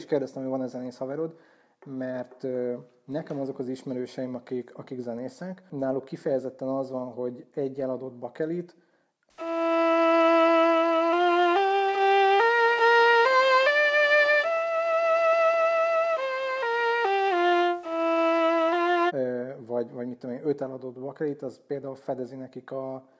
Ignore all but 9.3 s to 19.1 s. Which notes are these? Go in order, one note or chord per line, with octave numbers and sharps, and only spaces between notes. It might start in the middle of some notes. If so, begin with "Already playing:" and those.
E4
F4
G4
G4
A#4
A#4
C5
D5
E5
C5
A#4
G4
F4
E4
F4